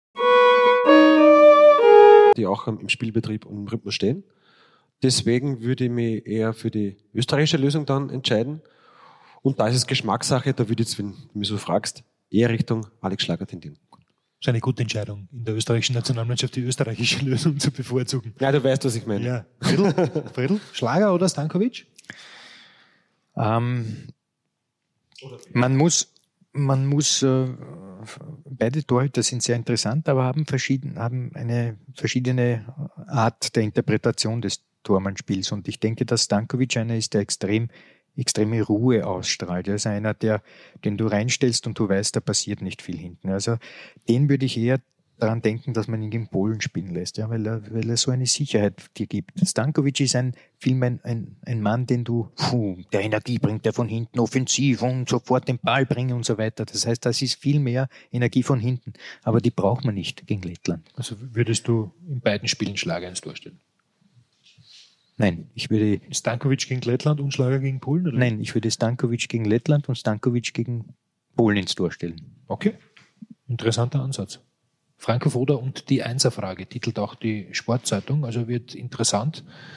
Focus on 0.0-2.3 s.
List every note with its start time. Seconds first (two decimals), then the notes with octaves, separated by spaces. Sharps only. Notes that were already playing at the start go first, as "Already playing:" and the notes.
0.19 B4 C#6
0.86 D#4 C#5
1.21 D5
1.81 G#4 A#4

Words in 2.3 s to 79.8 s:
die auch im Spielbetrieb und im Rhythmus stehen. Deswegen würde ich mich eher für die österreichische Lösung dann entscheiden. Und da ist es Geschmackssache, da würde ich jetzt, wenn du mich so fragst, eher Richtung Alex Schlager tendieren. Das ist eine gute Entscheidung, in der österreichischen Nationalmannschaft die österreichische Lösung zu bevorzugen. Ja, du weißt, was ich meine. Ja. Friedl, Friedl Schlager oder Stankovic? Ähm, man muss, man muss, äh, beide Torhüter sind sehr interessant, aber haben verschieden, haben eine verschiedene Art der Interpretation des Tormannspiels. Und ich denke, dass Stankovic einer ist, der extrem, extreme Ruhe ausstrahlt. Er ist einer, der, den du reinstellst und du weißt, da passiert nicht viel hinten. Also, den würde ich eher daran denken, dass man ihn gegen Polen spielen lässt, ja, weil er, weil er so eine Sicherheit dir gibt. Stankovic ist ein Film ein, ein, ein Mann, den du, puh, der Energie bringt, der von hinten offensiv und sofort den Ball bringen und so weiter. Das heißt, das ist viel mehr Energie von hinten. Aber die braucht man nicht gegen Lettland. Also würdest du in beiden Spielen Schlager ins Tor stellen? Nein, ich würde, Stankovic gegen Lettland und Schlager gegen Polen? Oder? nein, ich würde Stankovic gegen Lettland und Stankovic gegen Polen ins Tor stellen. Okay. Interessanter Ansatz. Franco Foda und die Einserfrage titelt auch die Sportzeitung. Also wird interessant,